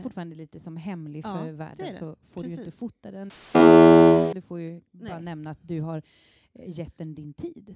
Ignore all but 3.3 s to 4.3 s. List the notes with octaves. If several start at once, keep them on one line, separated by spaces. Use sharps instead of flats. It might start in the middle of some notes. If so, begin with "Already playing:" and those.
E2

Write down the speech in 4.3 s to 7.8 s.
Du får ju bara Nej. nämna att du har eh, gett den din tid.